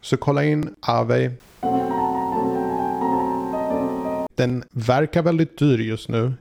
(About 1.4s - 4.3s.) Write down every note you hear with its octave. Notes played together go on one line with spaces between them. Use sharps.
B2 F#3 A3 C4 F#5
G5
A#5
A5
A#5
B2 F#3 A3 C4 A5
G5
G#5
G5
B2 F#3 A3 C4 A#5
A5
A#5
D#5
B2 F#3 A3 C4 D5
D#5